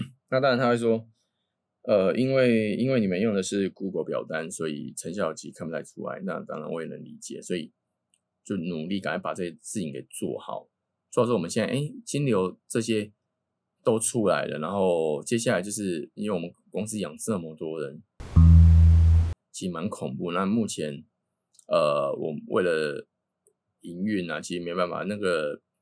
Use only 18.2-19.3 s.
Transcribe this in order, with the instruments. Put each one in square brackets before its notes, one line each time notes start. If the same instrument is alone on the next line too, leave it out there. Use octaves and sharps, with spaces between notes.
[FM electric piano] E2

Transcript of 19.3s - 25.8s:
其实蛮恐怖。那目前，呃，我为了营运啊，其实没办法，那个